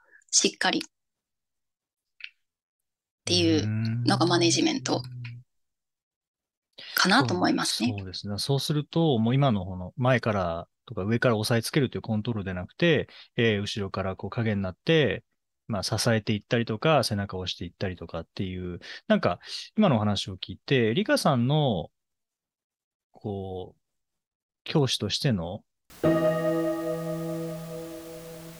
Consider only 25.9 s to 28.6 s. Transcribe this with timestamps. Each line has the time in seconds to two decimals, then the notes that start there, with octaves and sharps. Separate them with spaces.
26.04 E3 D#5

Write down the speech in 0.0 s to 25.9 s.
しっかりっていうのがマネジメントかなと思いますね。そうですね。そうすると、もう今のこの前からとか上から押さえつけるというコントロールでなくて、えー後ろからこう影になって、まあ、支えていったりとか、背中を押していったりとかっていう、なんか、今のお話を聞いて、リカさんの、こう、教師としての、